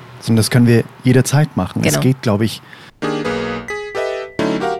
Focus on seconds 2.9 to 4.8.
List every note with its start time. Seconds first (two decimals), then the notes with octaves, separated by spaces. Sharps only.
3.02 D#3 A#3 D4 G4 G#4
3.25 B1 A#3 G#4 B4
3.68 G#4 B6
3.95 G4 A4 B4 D#5 E5
4.39 D3 F#3 A3 C#4 D#4 E4
4.60 F#4 G4 A#4 F5 F#5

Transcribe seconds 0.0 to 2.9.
Sondern das können wir jederzeit machen. Genau. Es geht, glaube ich,